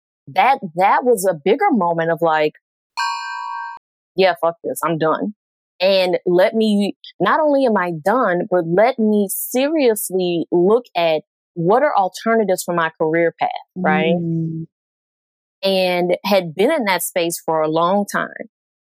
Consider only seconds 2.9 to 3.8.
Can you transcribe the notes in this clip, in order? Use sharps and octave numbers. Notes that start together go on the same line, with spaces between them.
A#5 B5 C#6 G6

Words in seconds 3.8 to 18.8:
yeah, fuck this. I'm done. And let me, not only am I done, but let me seriously look at what are alternatives for my career path, right? Mm. And had been in that space for a long time.